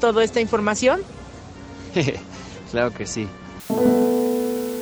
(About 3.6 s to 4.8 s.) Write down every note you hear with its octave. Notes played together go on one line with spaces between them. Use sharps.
A3
B3
A3